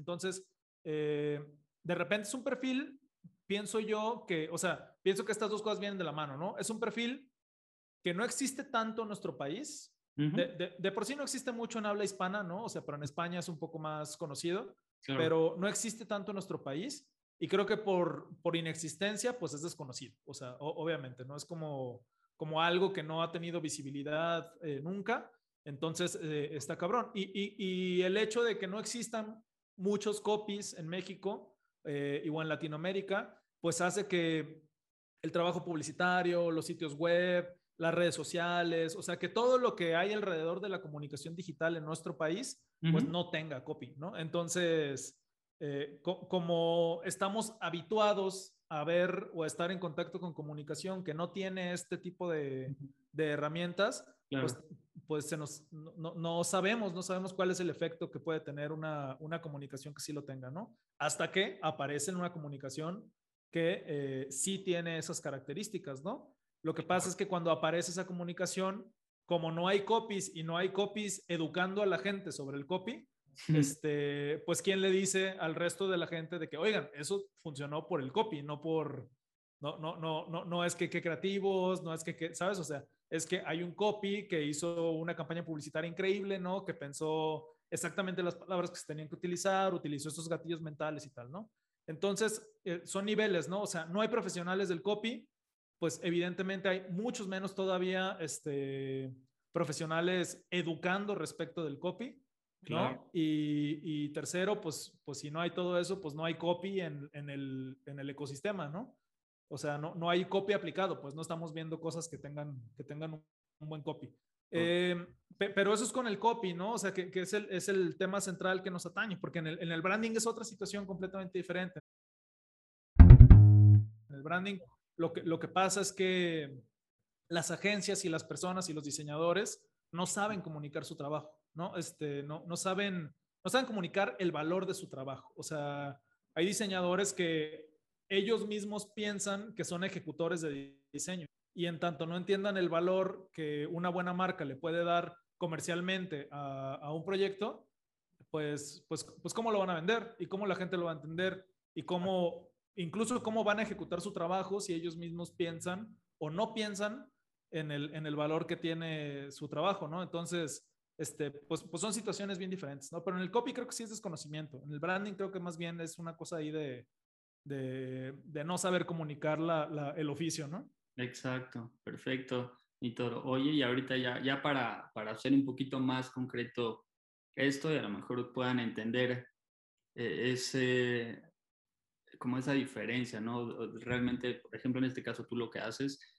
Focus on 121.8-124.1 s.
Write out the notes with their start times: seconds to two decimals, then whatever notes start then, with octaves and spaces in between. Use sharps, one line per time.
123.00 F2
123.10 B2
123.20 B2
123.30 G#2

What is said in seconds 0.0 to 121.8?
Entonces, eh, de repente es un perfil, pienso yo que, o sea, pienso que estas dos cosas vienen de la mano, ¿no? Es un perfil que no existe tanto en nuestro país. de, por sí no existe mucho en habla hispana, ¿no? O sea, pero en España es un poco más conocido, pero no existe tanto en nuestro país. Y creo que por, por inexistencia, pues es desconocido. O sea, obviamente, ¿no? Es como, como algo que no ha tenido visibilidad eh, nunca. Entonces, eh, está cabrón. Y, y, y, el hecho de que no existan muchos copies en México eh, o en Latinoamérica, pues hace que el trabajo publicitario, los sitios web, las redes sociales, o sea, que todo lo que hay alrededor de la comunicación digital en nuestro país, pues no tenga copy, ¿no? Entonces, eh, como estamos habituados a ver o a estar en contacto con comunicación que no tiene este tipo de, de herramientas, pues, pues se nos, no, no, sabemos, no sabemos cuál es el efecto que puede tener una, una comunicación que sí lo tenga, ¿no? Hasta que aparece en una comunicación que eh, sí tiene esas características, ¿no? Lo que pasa es que cuando aparece esa comunicación, como no hay copies y no hay copies educando a la gente sobre el copy, este, pues quién le dice al resto de la gente de que, oigan, eso funcionó por el copy, no por, no, no, no, no, no es que qué creativos, no es que, que, ¿sabes? O sea, es que hay un copy que hizo una campaña publicitaria increíble, ¿no? Que pensó exactamente las palabras que se tenían que utilizar, utilizó esos gatillos mentales y tal, ¿no? Entonces, eh, son niveles, ¿no? O sea, no hay profesionales del copy, pues evidentemente hay muchos menos todavía este, profesionales educando respecto del copy, ¿no? Y, tercero, pues, pues si no hay todo eso, pues no hay copy en, en, el, en el ecosistema, ¿no? O sea, no, no hay copy aplicado, pues no estamos viendo cosas que tengan, que tengan un, buen copy. Eh, pero eso es con el copy, ¿no? O sea, que, que es, el, es, el, tema central que nos atañe, porque en el, en el, branding es otra situación completamente diferente.